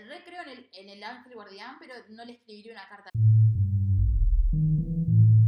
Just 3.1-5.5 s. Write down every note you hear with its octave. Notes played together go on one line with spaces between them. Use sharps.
A2
G2
A1
D#1
D#3
E3
A2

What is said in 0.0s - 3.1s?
re creo en el, en el ángel guardián, pero no le escribiría una carta